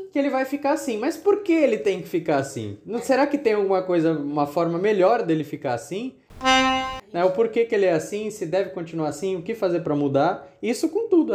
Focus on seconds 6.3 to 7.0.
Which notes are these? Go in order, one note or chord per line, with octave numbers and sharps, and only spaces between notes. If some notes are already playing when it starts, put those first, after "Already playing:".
C4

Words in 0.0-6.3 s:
Que ele vai ficar assim. Mas por que ele tem que ficar assim? Não, será que tem alguma coisa, uma forma melhor dele ficar assim?